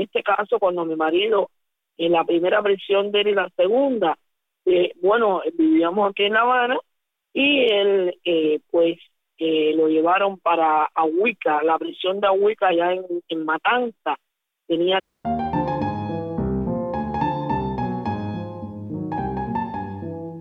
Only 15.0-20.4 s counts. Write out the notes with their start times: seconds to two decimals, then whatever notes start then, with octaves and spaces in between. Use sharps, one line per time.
15.25 D#2 F5
15.39 G5
15.53 D3 F3 A5
15.68 G#5
15.81 G#2 G#5
16.09 E3
16.38 C2
16.65 A#2 F3
16.93 D2 G#5
17.14 G#5
17.21 D3 F3 A5
17.50 C2 A5
17.78 B2 G#5
17.82 F#3
18.06 G#2 G#5
18.34 F3
18.62 G#2
18.90 D#3 F#3
19.12 G#5
19.18 C2 G5
19.37 G#5
19.46 A#2 F#3
19.55 A5
19.74 G2 G#5
20.02 E3